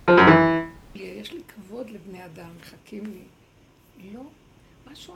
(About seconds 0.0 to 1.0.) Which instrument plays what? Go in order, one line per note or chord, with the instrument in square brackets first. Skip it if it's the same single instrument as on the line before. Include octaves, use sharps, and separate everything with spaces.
[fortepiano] F3
F#2
E3